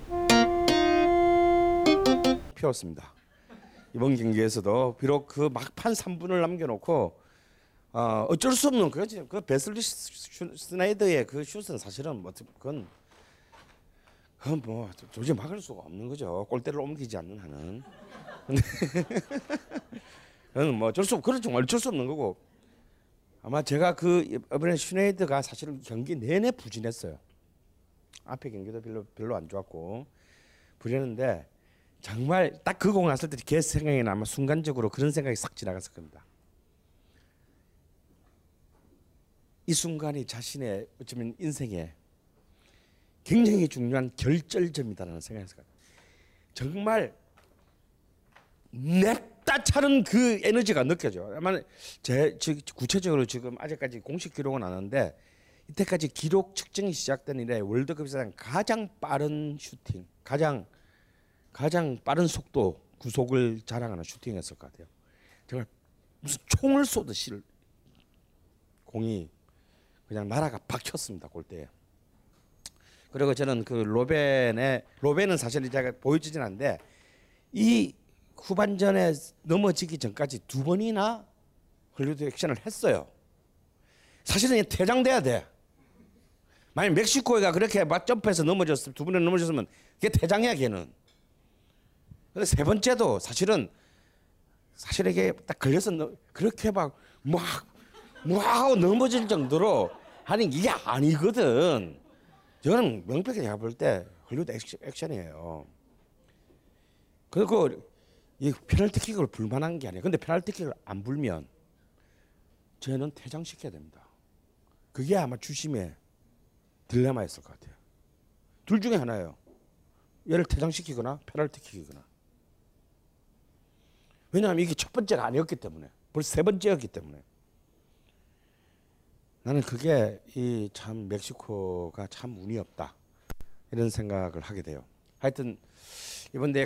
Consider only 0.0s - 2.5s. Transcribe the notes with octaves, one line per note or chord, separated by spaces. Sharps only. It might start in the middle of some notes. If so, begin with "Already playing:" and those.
F4
A#3
D#4
D#4 G4
C4
F4
C4